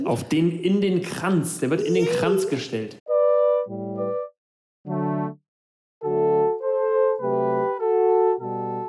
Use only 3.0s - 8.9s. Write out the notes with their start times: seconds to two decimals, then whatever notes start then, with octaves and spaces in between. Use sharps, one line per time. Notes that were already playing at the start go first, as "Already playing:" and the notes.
3.08 B4 D5
3.68 A2 G3
3.97 B4 D5
4.86 D3 F#3 A3
6.03 D3 F#3 A3 F#4 A4
6.62 A4 C5
7.20 C3 F#3 A3 G4 B4
7.80 F#4 A4
8.39 B2 G3 F#4 A4